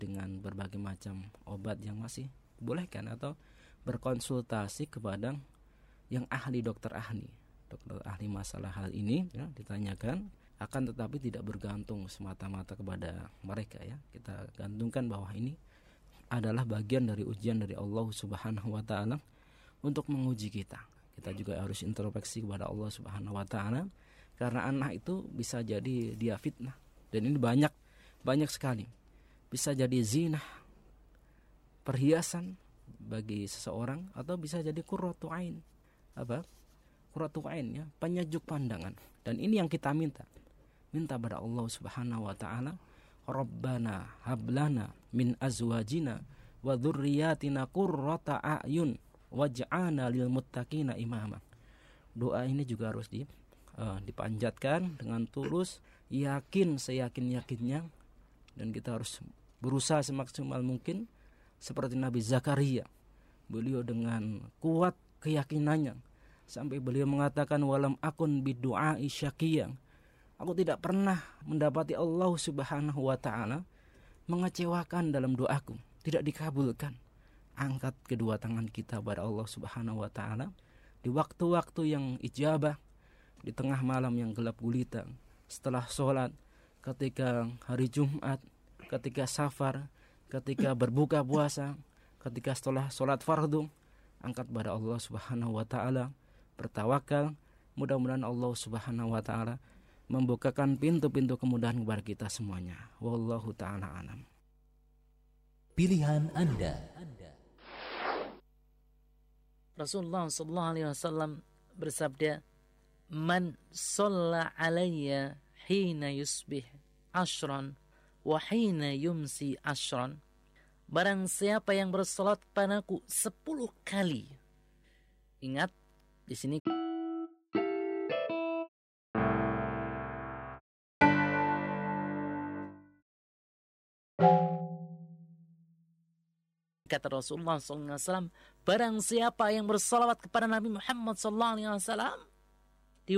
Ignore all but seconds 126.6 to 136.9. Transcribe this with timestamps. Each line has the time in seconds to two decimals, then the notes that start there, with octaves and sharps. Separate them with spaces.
126.67 E4 F#5
127.55 E4 G4 A4 F5
128.10 A4 B4 C5 D5 E5
128.30 E4
129.15 C2 A2
131.01 G1 D4 A5 F#6 B6 D7
134.19 E3 F3 G4 C5 F#5 G#5